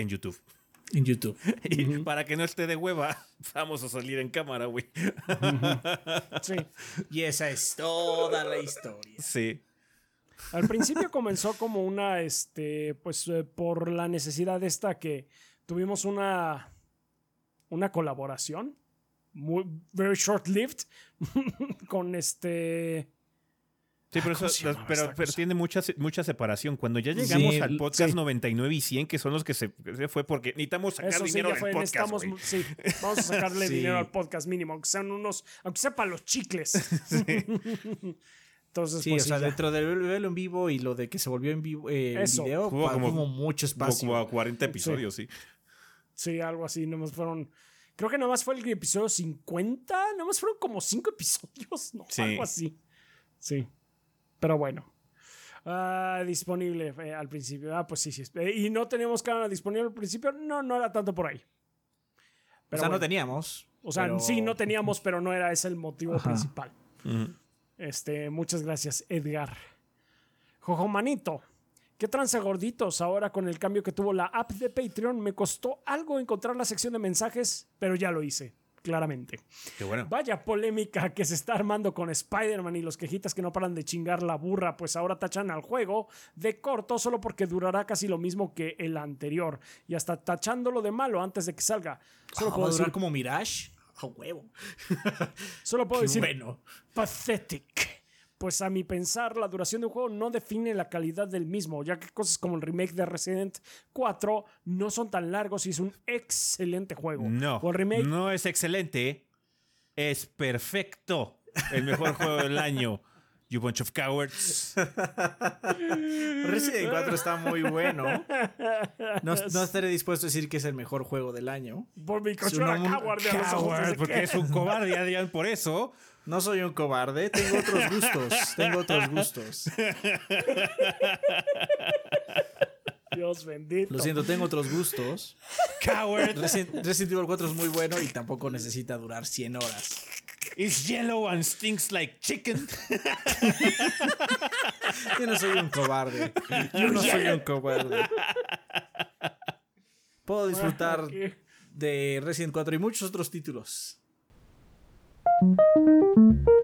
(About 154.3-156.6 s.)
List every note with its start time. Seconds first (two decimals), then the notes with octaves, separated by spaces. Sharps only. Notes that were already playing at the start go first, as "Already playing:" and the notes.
155.26 F5
155.42 F#3
155.59 D#5
155.76 D#4
155.87 D#4
156.02 G4
156.17 A3
156.30 C#2
156.47 A#4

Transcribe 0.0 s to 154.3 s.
En YouTube. En YouTube. y para que no esté de hueva, vamos a salir en cámara, güey. sí. Y esa es toda la historia. Sí. Al principio comenzó como una, este, pues eh, por la necesidad esta que tuvimos una, una colaboración, muy, very short-lived, con este, Sí, pero, ¿Cómo eso- pero, tiene mucha, mucha separación. Cuando ya llegamos Sí, al podcast sí. 99 y 100, que son los que se, fue porque necesitamos sacar Eso sí, dinero ya del fue. podcast. necesitamos. güey. Sí, vamos a sacarle Sí. dinero al podcast mínimo, aunque sean unos. Aunque sea para los chicles. Entonces, Sí, pues, o sea, ya. dentro del verlo en vivo y lo de que se volvió en vivo eh, en Eso. video, Hubo como- como, mucho Hubo espacio. como 40 episodios, sí. Sí, algo así. Nomás fueron. Creo que nomás fue el episodio 50. Nomás fueron como 5 episodios. No, Sí. algo así. Sí. Pero bueno. Ah, disponible eh, al principio. Ah, pues sí, sí. Eh, Y no teníamos canal disponible al principio. No, no era tanto por ahí. o sea, no teníamos. O sea, pero- sí, no teníamos, pero no era ese el motivo Ajá. principal. Este, muchas gracias, Edgar. Jojo Manito. ¿Qué tranza gorditos? Ahora con el cambio que tuvo la app de Patreon, me costó algo encontrar la sección de mensajes, pero ya lo hice, claramente. Qué bueno. Vaya polémica que se está armando con Spider-Man y los quejitas que no paran de chingar la burra, pues ahora tachan al juego de corto solo porque durará casi lo mismo que el anterior y hasta tachándolo de malo antes de que salga. Solo Ah, puedo ¿Va a durar decir, como Mirage? A huevo. solo puedo Qué decir bueno. pathetic. Pues a mi pensar, la duración de un juego no define la calidad del mismo, ya que cosas como el remake de Resident 4 no son tan largos y es un excelente juego. No, O el remake no es excelente, es perfecto. El mejor juego del año. You bunch of cowards. Resident 4 está muy bueno. No, no estaré dispuesto a decir que es el mejor juego del año. por mi hombre- coward Coward, porque que- es un cobarde, ya dirán por eso. No soy un cobarde, tengo otros gustos. Tengo otros gustos. Dios bendito. Lo siento, tengo otros gustos. Coward Resident, Resident Evil 4 es muy bueno y tampoco necesita durar 100 horas. is yellow and stinks like chicken. Yo no soy un cobarde. Yo no soy un cobarde. Puedo disfrutar de Resident 4 y muchos otros títulos.